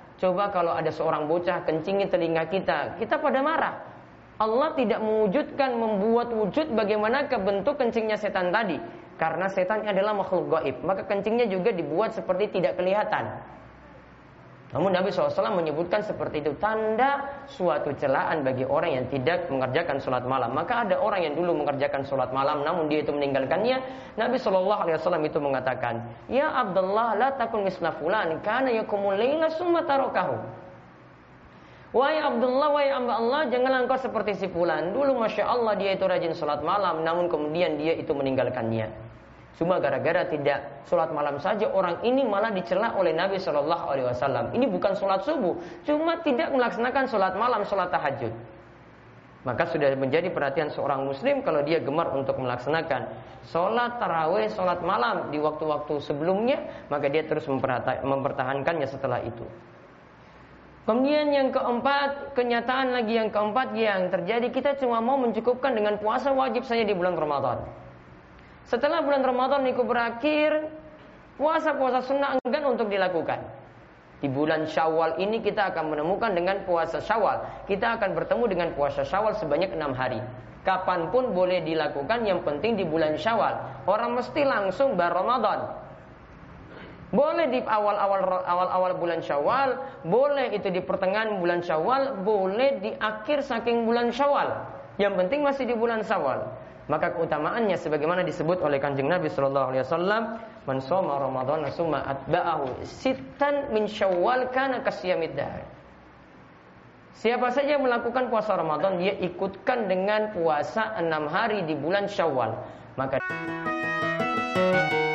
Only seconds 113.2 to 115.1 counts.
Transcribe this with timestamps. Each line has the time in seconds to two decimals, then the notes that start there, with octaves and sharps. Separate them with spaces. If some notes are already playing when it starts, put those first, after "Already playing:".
Already playing: F#4
113.30 E3
113.47 E3
113.65 B3 D#5
113.83 E3
114.02 E3
114.19 B3 E5
114.37 B3
114.55 F#3
114.72 D#3 F#5
114.91 D#3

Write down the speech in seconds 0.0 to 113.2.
Coba kalau ada seorang bocah kencingi telinga kita, kita pada marah. Allah tidak mewujudkan membuat wujud bagaimana kebentuk kencingnya setan tadi. Karena setan adalah makhluk gaib, maka kencingnya juga dibuat seperti tidak kelihatan. Namun Nabi SAW menyebutkan seperti itu tanda suatu celaan bagi orang yang tidak mengerjakan sholat malam. Maka ada orang yang dulu mengerjakan sholat malam, namun dia itu meninggalkannya. Nabi SAW itu mengatakan, Ya Abdullah la takun misla fulan, karena yakumul layla summa tarokahu. Wahai Abdullah, wahai amba Allah, janganlah engkau seperti si fulan. Dulu Masya Allah dia itu rajin sholat malam, namun kemudian dia itu meninggalkannya. Cuma gara-gara tidak sholat malam saja orang ini malah dicela oleh Nabi Shallallahu Alaihi Wasallam. Ini bukan sholat subuh, cuma tidak melaksanakan sholat malam, sholat tahajud. Maka sudah menjadi perhatian seorang muslim kalau dia gemar untuk melaksanakan sholat taraweh, sholat malam di waktu-waktu sebelumnya, maka dia terus mempertahankannya setelah itu. Kemudian yang keempat, kenyataan lagi yang keempat yang terjadi kita cuma mau mencukupkan dengan puasa wajib saja di bulan Ramadan. Setelah bulan Ramadan itu berakhir, puasa-puasa sunnah enggan untuk dilakukan. Di bulan Syawal ini kita akan menemukan dengan puasa Syawal. Kita akan bertemu dengan puasa Syawal sebanyak enam hari. Kapan pun boleh dilakukan, yang penting di bulan Syawal. Orang mesti langsung bar Ramadan. Boleh di awal-awal awal-awal bulan Syawal, boleh itu di pertengahan bulan Syawal, boleh di akhir saking bulan Syawal. Yang penting masih di bulan Syawal. Maka keutamaannya sebagaimana disebut oleh Kanjeng Nabi sallallahu alaihi wasallam, "Man shoma Ramadan summa atba'ahu sittan min Syawal kana kasyamid Siapa saja melakukan puasa Ramadan, dia ikutkan dengan puasa enam hari di bulan Syawal maka